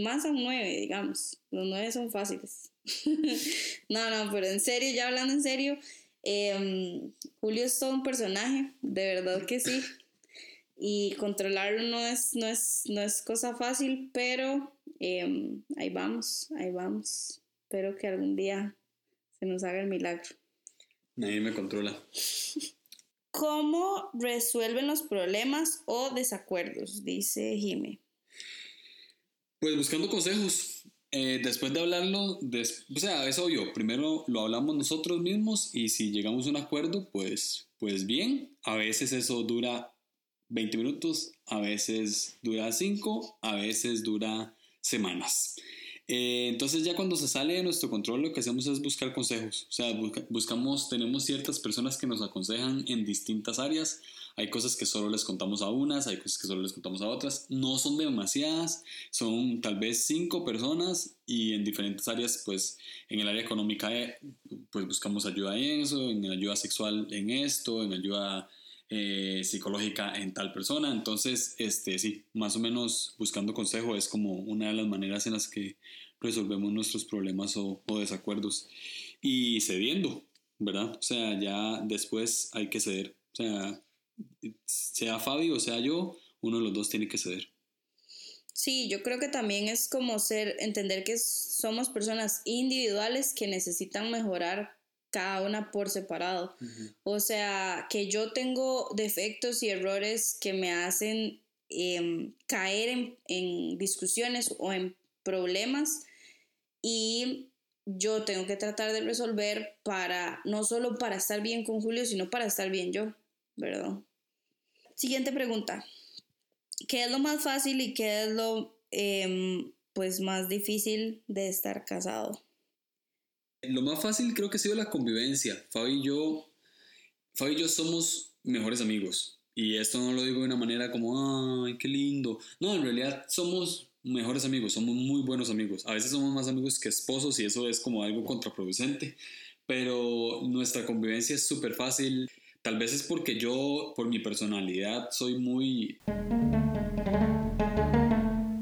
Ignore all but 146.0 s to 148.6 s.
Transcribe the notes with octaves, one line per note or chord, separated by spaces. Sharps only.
E1 G#3
A#3
D2 D3
A3
E1 G#3
G#3
G3
D2 D3 G#3
A3
E1
G#3
D2 D3 G#3
A#3
E1 A3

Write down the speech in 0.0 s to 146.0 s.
más a un 9, digamos. Los 9 son fáciles. no, no, pero en serio, ya hablando en serio, em, Julio es todo un personaje, de verdad que sí. Y controlarlo no es, no es, no es cosa fácil, pero em, ahí vamos, ahí vamos. Espero que algún día se nos haga el milagro. Nadie me controla. ¿Cómo resuelven los problemas o desacuerdos? Dice Jime. Pues buscando consejos. Eh, después de hablarlo, o sea, es obvio, primero lo hablamos nosotros mismos y si llegamos a un acuerdo, pues, pues bien. A veces eso dura 20 minutos, a veces dura 5, a veces dura semanas. Eh, entonces ya cuando se sale de nuestro control lo que hacemos es buscar consejos, o sea, buscamos, tenemos ciertas personas que nos aconsejan en distintas áreas, hay cosas que solo les contamos a unas, hay cosas que solo les contamos a otras, no son demasiadas, son tal vez cinco personas y en diferentes áreas, pues en el área económica, eh, pues buscamos ayuda en eso, en ayuda sexual en esto, en ayuda eh, psicológica en tal persona. Entonces, este, sí, más o menos buscando consejo es como una de las maneras en las que resolvemos nuestros problemas o, desacuerdos. Y cediendo, ¿verdad? O sea, ya después hay que ceder. O sea, sea Fabi o sea yo, uno de los dos tiene que ceder. Sí, yo creo que también es como ser, entender que somos personas individuales que necesitan mejorar cada una por separado. O sea, que yo tengo defectos y errores que me hacen em, caer en, discusiones o en problemas y yo tengo que tratar de resolver para, no solo para estar bien con Julio, sino para estar bien yo, ¿verdad? Siguiente pregunta. ¿Qué es lo más fácil y qué es lo em, pues más difícil de estar casado? Lo más fácil creo que ha sido la convivencia. Fabi y yo, Fabi y yo somos mejores amigos. Y esto no lo digo de una manera como, ay, qué lindo. No, en realidad somos mejores amigos, somos muy buenos amigos. A veces somos más amigos que esposos y eso es como algo contraproducente. Pero nuestra convivencia es súper fácil. Tal vez es porque yo, por mi personalidad, soy muy